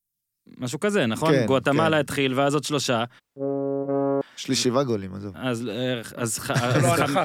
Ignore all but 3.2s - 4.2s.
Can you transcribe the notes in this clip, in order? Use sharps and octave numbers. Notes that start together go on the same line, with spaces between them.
C#3
C#3